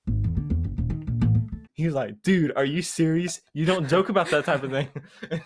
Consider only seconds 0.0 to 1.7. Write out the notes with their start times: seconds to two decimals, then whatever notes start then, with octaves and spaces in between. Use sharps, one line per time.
0.07 G#1
0.24 E2
0.37 D3
0.50 E2
0.64 F#1
0.78 D#1
0.90 D#3
1.07 A#1
1.21 A1
1.35 A3
1.52 A3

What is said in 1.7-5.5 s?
He was like, dude, are you serious? You don't joke about that type of thing.